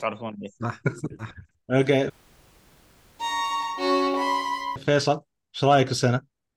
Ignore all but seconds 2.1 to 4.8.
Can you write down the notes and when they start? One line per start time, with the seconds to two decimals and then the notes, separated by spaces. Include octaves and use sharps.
3.21 A#5 C#6
3.77 C#4 F#4
4.17 B5 C6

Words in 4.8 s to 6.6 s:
فيصل إيش رأيك السنة؟